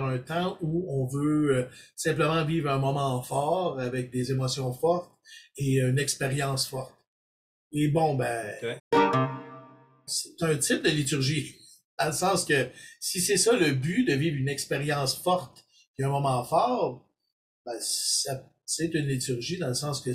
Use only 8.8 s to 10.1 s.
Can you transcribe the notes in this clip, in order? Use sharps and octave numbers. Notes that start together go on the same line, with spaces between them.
G3 D4 G4 A#4
C3